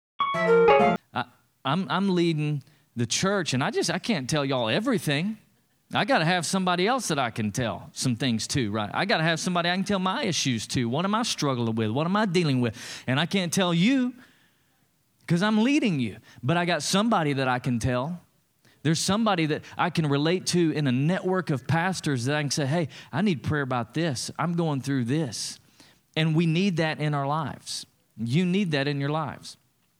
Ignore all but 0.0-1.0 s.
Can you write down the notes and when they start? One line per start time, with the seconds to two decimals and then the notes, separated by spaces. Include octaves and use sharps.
0.20 C#6
0.34 F3 E5
0.47 A#4
0.68 G#4 C#5
0.79 F3 G#3 A3 F5